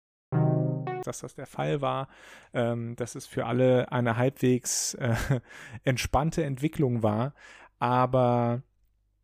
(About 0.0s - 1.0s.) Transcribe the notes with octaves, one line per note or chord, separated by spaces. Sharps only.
C3 D#3 F#3
F#4